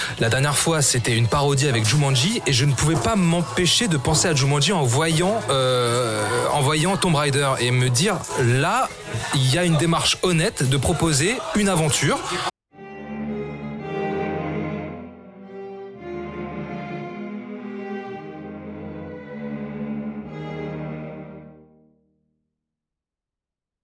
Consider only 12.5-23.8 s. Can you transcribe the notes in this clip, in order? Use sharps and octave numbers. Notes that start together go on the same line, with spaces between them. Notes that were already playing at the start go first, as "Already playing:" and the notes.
D2 D3 F3 G#3 G4
G#4
F2 D#3 G#3 G4
F4
B2 G3
G4
D#2 D3 F3 G#3 F4
F4
B2 G#3
G4
F2 D#3 G#3
B4
D2 D3 G#3
D#2 D#3 G3 G#4